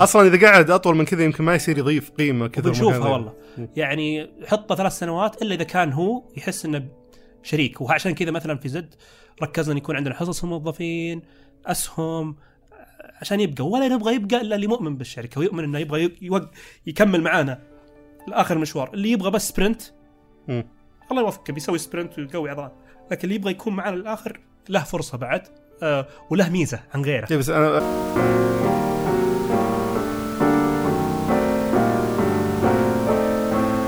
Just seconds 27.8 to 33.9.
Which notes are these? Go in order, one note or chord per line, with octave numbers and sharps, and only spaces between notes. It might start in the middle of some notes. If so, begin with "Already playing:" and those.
Already playing: F#3 A#3 D#4
A#2 F#3 C4 F#4
D#3 G3 A#3
C3 F#3 A#3 F#4
A2 G3 A#3
A3 D4 A4
D3 G3 A#3 D4 A4
F#2 D#3 A3
A3 C4 F#4 A#4 D5
A#2 G3 A#3 D#4 F#4
G2 D3 F#3 A3
A#2 A3 C4 F#4 A#4
A3 C4 D#4 A4 D5
A2 A3 C4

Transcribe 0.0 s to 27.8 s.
أصلا إذا قعد أطول من كذا يمكن ما يصير يضيف قيمة كذا وبنشوفها مكان. والله. يعني حطه ثلاث سنوات إلا إذا كان هو يحس إنه شريك. وعشان كذا مثلا في زد ركزنا إن يكون عندنا حصص الموظفين أسهم عشان يبقى. ولا نبغى يبقى إلا اللي مؤمن بالشركة ويؤمن إنه يبغى يكمل معانا لآخر المشوار. اللي يبغى بس sprint. الله يوفقه بيسوي sprint ويقوي عضلات لكن اللي يبغى يكون معانا للآخر له فرصة بعد. وله ميزة عن غيره. إيه بس أنا